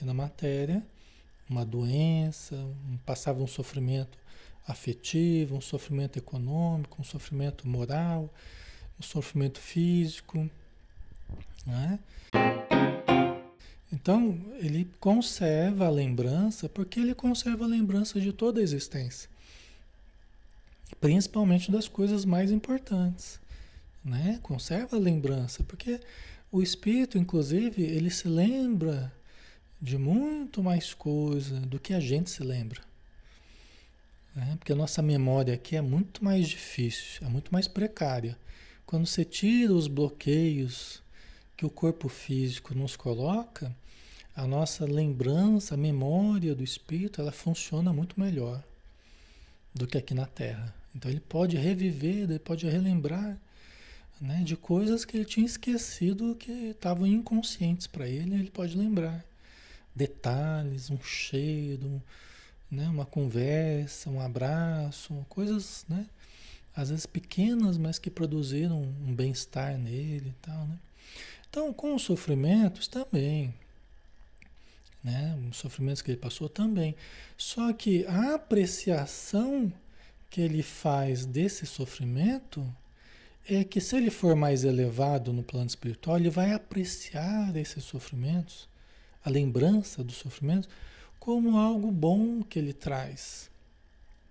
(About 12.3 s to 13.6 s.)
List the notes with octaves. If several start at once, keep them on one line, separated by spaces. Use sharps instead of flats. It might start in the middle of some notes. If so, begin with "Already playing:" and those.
A#2 G#3 C4
C#3 F3 G#3 C4 D#4
F2 C3 F3 C4 F4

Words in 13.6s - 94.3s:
Então, ele conserva a lembrança, porque ele conserva a lembrança de toda a existência, principalmente das coisas mais importantes. Né? Conserva a lembrança, porque o espírito, inclusive, ele se lembra de muito mais coisa do que a gente se lembra. Né? Porque a nossa memória aqui é muito mais difícil, é muito mais precária. Quando você tira os bloqueios que o corpo físico nos coloca, a nossa lembrança, a memória do espírito, ela funciona muito melhor do que aqui na Terra. Então ele pode reviver, ele pode relembrar né, de coisas que ele tinha esquecido que estavam inconscientes para ele, ele pode lembrar. Detalhes, um cheiro, né, uma conversa, um abraço, coisas, né, às vezes pequenas, mas que produziram um bem-estar nele e tal, né? Então, com os sofrimentos também, né, os sofrimentos que ele passou também. Só que a apreciação que ele faz desse sofrimento é que se ele for mais elevado no plano espiritual, ele vai apreciar esses sofrimentos, a lembrança dos sofrimentos, como algo bom que ele traz.